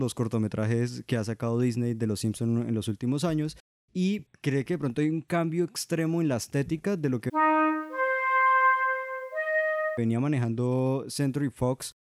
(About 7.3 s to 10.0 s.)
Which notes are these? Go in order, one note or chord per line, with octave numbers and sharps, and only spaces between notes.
D#4
C5
D#5